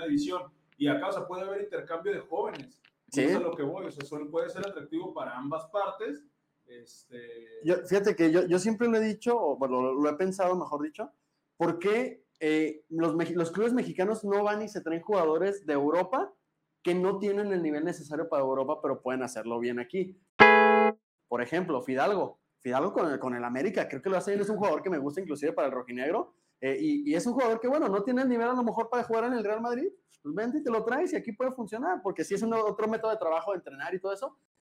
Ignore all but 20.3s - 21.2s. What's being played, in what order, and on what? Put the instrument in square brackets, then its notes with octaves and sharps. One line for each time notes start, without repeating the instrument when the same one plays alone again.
[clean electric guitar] A3 G#4 B4